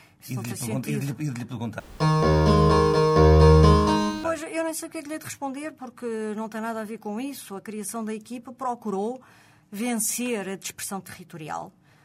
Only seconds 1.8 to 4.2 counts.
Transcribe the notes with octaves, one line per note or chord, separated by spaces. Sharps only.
D#3
D#2
G#3
D#3
D#3
D#2
D#3
G#3
D#4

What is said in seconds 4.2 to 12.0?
Pois, eu nem sei o que é que lhe é de responder, porque não tem nada a ver com isso. A criação da equipa procurou vencer a dispersão territorial,